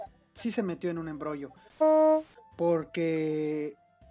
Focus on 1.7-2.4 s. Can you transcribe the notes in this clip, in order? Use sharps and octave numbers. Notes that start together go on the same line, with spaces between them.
D#4